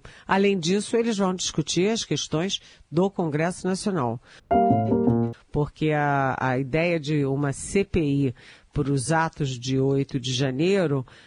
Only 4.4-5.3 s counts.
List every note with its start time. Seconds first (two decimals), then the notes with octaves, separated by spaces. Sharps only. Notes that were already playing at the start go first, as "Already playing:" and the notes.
4.51 G3 A#3 F5
4.70 A2
4.88 G3 A#3
5.07 A#2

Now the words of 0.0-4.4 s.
além disso, eles vão discutir as questões do Congresso Nacional,